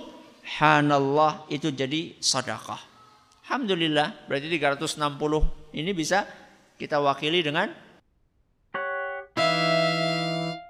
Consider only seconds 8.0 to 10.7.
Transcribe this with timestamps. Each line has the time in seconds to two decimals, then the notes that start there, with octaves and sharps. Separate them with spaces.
8.74 G4 C#5 F#5
9.37 E3 D#4 E4 E5 F5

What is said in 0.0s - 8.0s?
subhanallah itu jadi sadaqah. Alhamdulillah, berarti 360 ini bisa kita wakili dengan